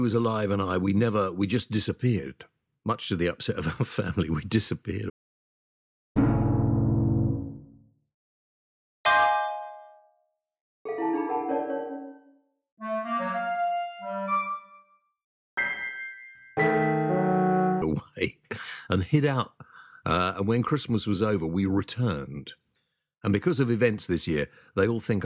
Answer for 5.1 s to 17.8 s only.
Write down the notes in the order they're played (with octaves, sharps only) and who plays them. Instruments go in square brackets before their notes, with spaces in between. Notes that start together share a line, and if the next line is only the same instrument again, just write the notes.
[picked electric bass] F1 A2 D3 C#4
[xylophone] D#5 F5 G#5 C6 D6 G6
[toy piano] G#4 A4 F5
E4 F5 A5
D4 D#4 G#4 A5 B5
A#4 F#5 A5
C#4 A#4 C#5 D5 A5
C#5
[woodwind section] A3
A#3
F#3
F5
G3
D6
[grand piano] G6 B6 C7
D#3 A3 B6
[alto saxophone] F#3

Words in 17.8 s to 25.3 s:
away and hid out. Uh, and when Christmas was over, we returned. And because of events this year, they all think